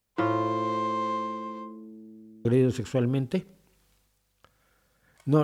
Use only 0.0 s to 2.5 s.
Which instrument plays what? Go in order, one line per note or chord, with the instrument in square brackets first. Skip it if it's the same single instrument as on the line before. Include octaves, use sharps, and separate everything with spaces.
[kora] A2 F4 [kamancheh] C5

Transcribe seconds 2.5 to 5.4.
agredido sexualmente. No,